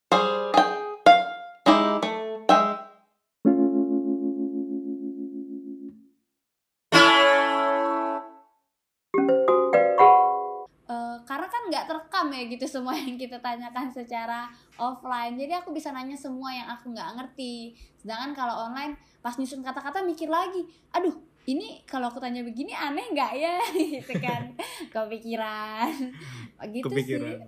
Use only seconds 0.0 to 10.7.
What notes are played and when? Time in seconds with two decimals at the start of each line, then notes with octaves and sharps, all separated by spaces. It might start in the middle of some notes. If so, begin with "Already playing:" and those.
0.12 G3 G#4 C5
0.54 G#4 G5
1.06 F5
1.66 G#3 D#4 E4 G4
2.03 A3
2.49 G#3 E5 G5
3.45 A3 C#4 F4
6.92 A3 C#4 E4
9.14 C#4 G4
9.29 C5
9.48 F#4 C5 G#5 D#6
9.73 B4 D5 F5 G5
9.98 G#4 B4 F#5 B5 C#6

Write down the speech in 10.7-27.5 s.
eh, karena kan nggak terekam ya gitu semua yang kita tanyakan secara offline. Jadi aku bisa nanya semua yang aku nggak ngerti. Sedangkan kalau online pas nyusun kata-kata mikir lagi aduh ini kalau aku tanya begini aneh nggak ya? Gitu kan. Kepikiran. Gitu Kepikiran.